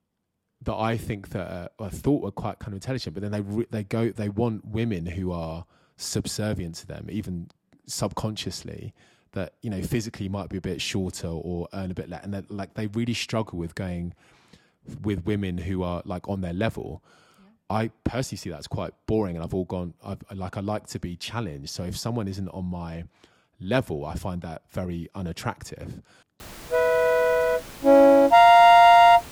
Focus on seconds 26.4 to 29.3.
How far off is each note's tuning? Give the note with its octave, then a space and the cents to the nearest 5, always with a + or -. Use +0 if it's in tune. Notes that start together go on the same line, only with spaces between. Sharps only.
B4 +0 E5 -30
C#4 +0 E4 +0
F5 +0 A#5 +0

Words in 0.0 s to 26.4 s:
that I think that uh, I thought were quite kind of intelligent, but then they re- they go they want women who are subservient to them, even subconsciously. That you know physically might be a bit shorter or earn a bit less, and like they really struggle with going with women who are like on their level. I personally see that's quite boring, and I've all gone. I've like I like to be challenged. So if someone isn't on my level, I find that very unattractive.